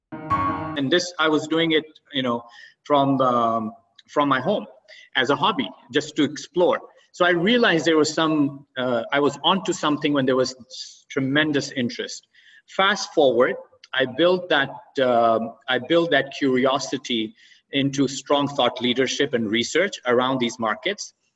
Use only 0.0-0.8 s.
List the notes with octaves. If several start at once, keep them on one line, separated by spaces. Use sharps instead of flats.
D#3
F#2 C#6
D#3